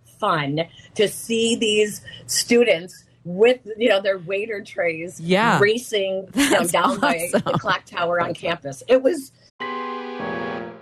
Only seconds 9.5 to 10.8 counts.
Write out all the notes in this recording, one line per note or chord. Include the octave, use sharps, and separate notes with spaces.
B3 G4 G#4 C6 B6 F#7
F1 A#2 C#5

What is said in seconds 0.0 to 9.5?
fun to see these students with you know their waiter trays Yeah. racing you know, down by the awesome. clock tower on campus it was